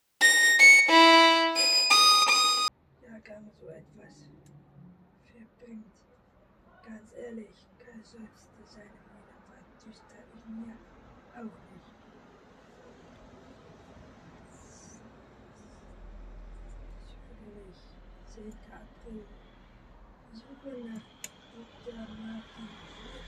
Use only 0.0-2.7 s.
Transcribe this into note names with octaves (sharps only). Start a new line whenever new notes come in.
A#6
C#7
E4
D#7
D#6
D#6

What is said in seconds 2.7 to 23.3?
Jahrgang so etwas verbringt. Ganz ehrlich, Karl seufzte seine Miene war düster, ich mir auch nicht. Zürich, 10. April. Suche nach Dr. Martin,